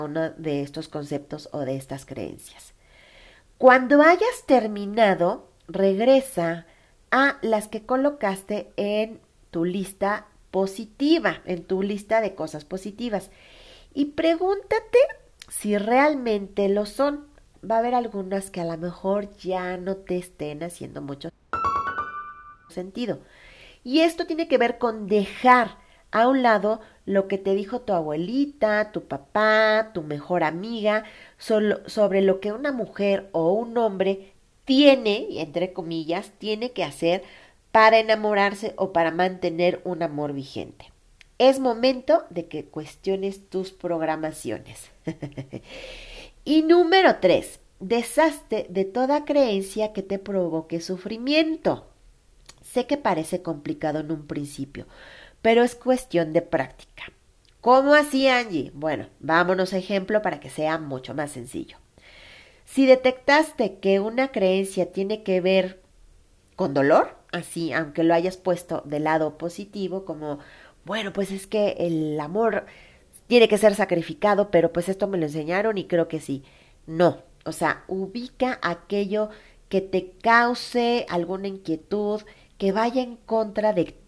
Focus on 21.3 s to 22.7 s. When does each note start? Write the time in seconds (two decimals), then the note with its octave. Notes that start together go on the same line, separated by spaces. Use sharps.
21.53 E6
21.64 C#6
21.76 C#6
21.87 F#6
21.98 D6